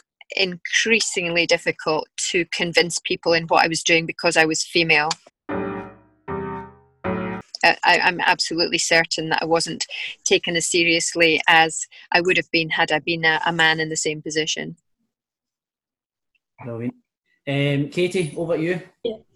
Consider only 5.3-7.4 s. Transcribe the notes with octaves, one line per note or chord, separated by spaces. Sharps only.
B1 A2 G3 D4 G4
E2 C3 G3
B1 A2 F#3